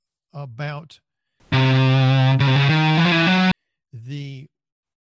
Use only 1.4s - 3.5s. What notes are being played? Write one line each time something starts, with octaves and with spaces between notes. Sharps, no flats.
C3
C#3
C3
C#3
D#3
E3
F3
E3
F#3